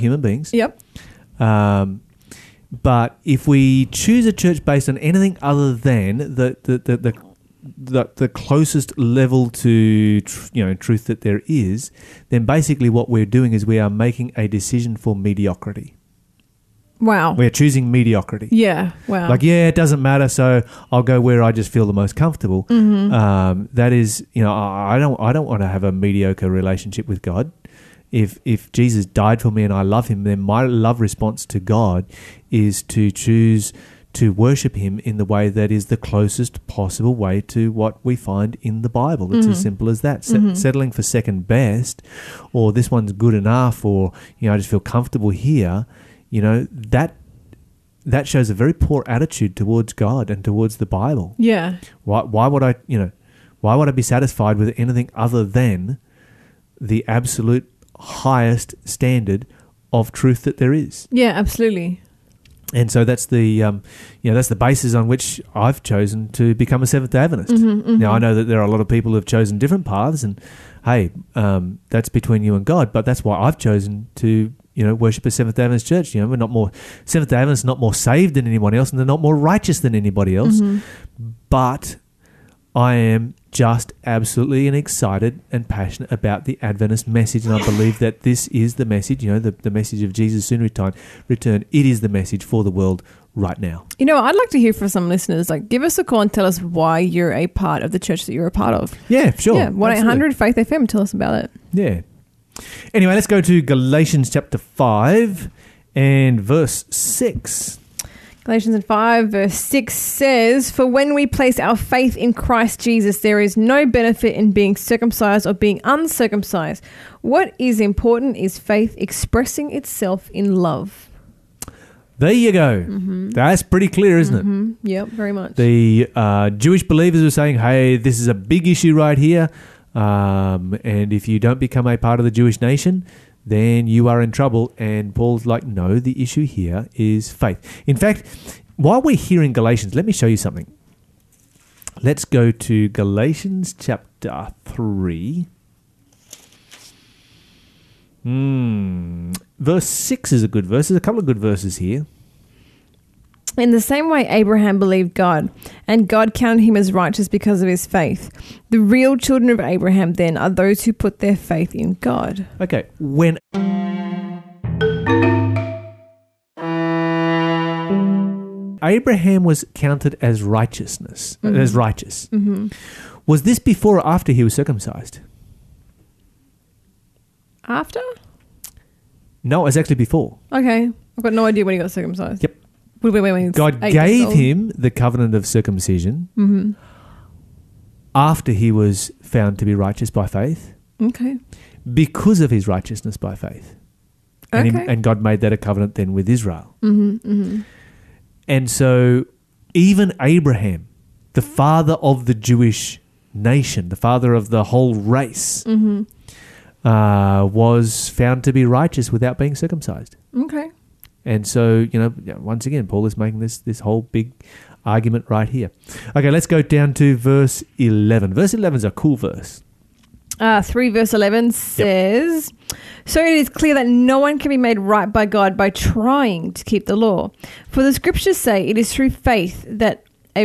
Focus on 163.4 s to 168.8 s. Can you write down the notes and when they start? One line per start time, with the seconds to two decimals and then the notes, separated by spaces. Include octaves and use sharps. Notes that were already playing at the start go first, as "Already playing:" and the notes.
163.54 F3 G3
164.64 A#1 E2 D#3
164.81 A4
165.07 G#2 C4 C#4 E4 A#4
165.22 C4 F4 E5
165.56 E5
166.60 E3
167.90 G3